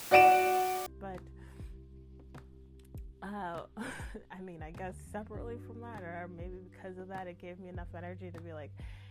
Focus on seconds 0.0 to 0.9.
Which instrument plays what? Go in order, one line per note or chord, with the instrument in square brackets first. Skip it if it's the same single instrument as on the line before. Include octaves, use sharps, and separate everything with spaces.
[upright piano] F#4 D5 F#5 D7 E7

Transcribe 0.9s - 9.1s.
But uh, I mean, I guess separately from that, or maybe because of that, it gave me enough energy to be like,